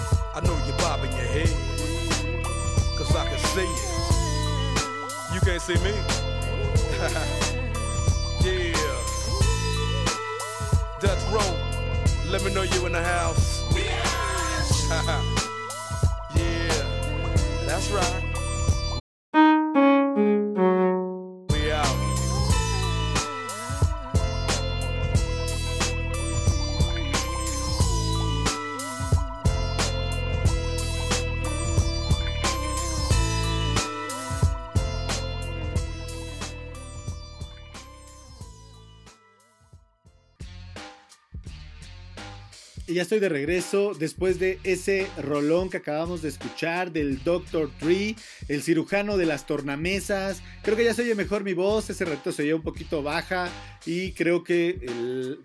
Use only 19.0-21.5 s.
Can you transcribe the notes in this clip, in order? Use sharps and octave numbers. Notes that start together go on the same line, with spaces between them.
D#4
C#4
G#3
F#3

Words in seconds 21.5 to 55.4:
We out. Ya estoy de regreso después de ese rolón que acabamos de escuchar del Dr. Dre, el cirujano de las tornamesas. Creo que ya se oye mejor mi voz, ese reto se oye un poquito baja y creo que el